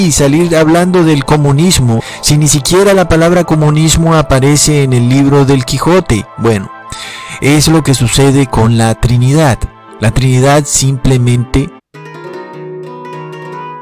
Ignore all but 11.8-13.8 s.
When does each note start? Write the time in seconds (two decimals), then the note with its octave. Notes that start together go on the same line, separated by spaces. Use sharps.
11.94 D#3 G#4 B4
12.05 A#4
12.14 F4 G#4
12.24 F#3 B3
12.33 D#4 F#4
12.53 D#3
12.83 F#3 B3
13.05 B4
13.13 D#3 A#4 C#5
13.32 A#4 C#5
13.42 F#3 B3
13.52 G#4 B4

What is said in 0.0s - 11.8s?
y salir hablando del comunismo si ni siquiera la palabra comunismo aparece en el libro del Quijote? Bueno, es lo que sucede con la Trinidad. La Trinidad simplemente